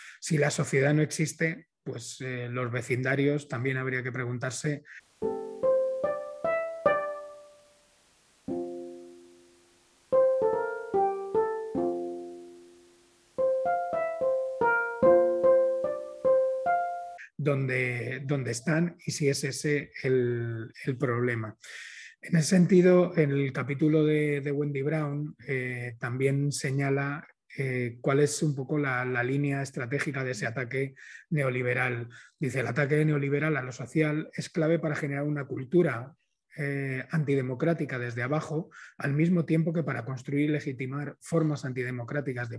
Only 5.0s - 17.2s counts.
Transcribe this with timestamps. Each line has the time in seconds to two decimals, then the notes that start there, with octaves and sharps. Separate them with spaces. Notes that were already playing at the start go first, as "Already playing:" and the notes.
5.22 A3 C4 G4 A4
5.63 C5
6.04 D5
6.45 E5
6.86 D5
8.48 C4 F4
10.13 C5
10.42 A4
10.53 A#4
10.94 G4
11.35 A4
11.75 C4 F4
13.38 C5
13.66 F5
13.93 E5
14.21 C5
14.61 A#4
15.03 A#3 F4 C5
15.44 C5
15.84 D5
16.25 C5
16.66 F5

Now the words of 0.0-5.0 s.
si la sociedad no existe, pues eh, los vecindarios también habría que preguntarse